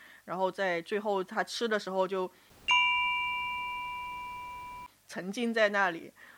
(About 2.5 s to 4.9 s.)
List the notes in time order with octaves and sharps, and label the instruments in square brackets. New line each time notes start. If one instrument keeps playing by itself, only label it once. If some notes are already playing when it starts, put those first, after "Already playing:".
[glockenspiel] B5 D7 F7